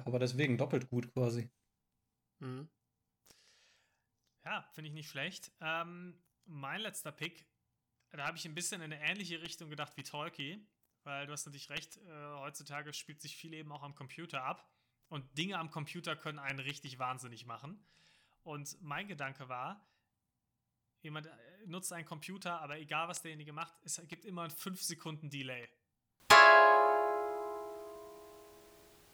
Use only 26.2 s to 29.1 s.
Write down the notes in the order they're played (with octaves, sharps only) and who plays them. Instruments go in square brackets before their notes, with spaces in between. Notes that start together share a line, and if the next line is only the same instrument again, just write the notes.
[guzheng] E4 F4 G#4 C#5 D5 E5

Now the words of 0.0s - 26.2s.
Aber deswegen doppelt gut quasi. Mhm. Ja, finde ich nicht schlecht. Ähm, mein letzter Pick, da habe ich ein bisschen in eine ähnliche Richtung gedacht wie Tolki, weil du hast natürlich recht, äh, heutzutage spielt sich viel eben auch am Computer ab und Dinge am Computer können einen richtig wahnsinnig machen. Und mein Gedanke war, jemand äh, nutzt einen Computer, aber egal was derjenige macht, es gibt immer ein 5 Sekunden Delay.